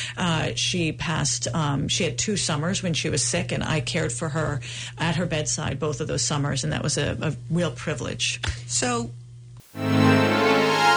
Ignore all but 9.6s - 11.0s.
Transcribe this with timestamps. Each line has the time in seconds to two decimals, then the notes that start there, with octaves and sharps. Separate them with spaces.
9.73 G#2 D#3 A3 C4 E6
10.14 G#3 C#4 F4 A4
10.50 G#5 A#5 C6 F6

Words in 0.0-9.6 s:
Uh, she passed, um, she had two summers when she was sick, and I cared for her at her bedside both of those summers, and that was a, a real privilege. So,